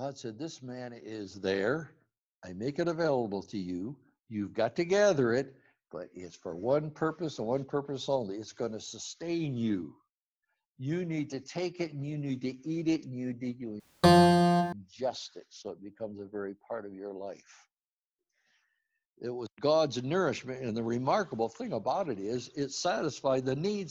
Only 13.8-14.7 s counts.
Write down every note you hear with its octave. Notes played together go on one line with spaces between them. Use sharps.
F3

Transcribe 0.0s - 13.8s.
God said, This man is there. I make it available to you. You've got to gather it, but it's for one purpose and one purpose only. It's going to sustain you you need to take it and you need to eat it and you need to